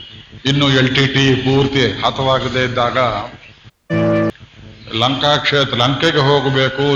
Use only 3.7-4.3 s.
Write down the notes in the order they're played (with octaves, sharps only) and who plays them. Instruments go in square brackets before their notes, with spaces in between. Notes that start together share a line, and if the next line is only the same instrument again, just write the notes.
[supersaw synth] A2 E3 D5